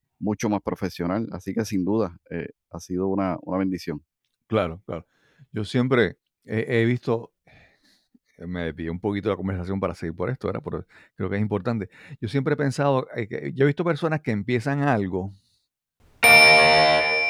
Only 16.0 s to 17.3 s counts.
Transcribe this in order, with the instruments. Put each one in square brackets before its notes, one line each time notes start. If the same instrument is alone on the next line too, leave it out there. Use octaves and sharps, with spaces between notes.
[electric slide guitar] A#4 D#5 F5 [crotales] D7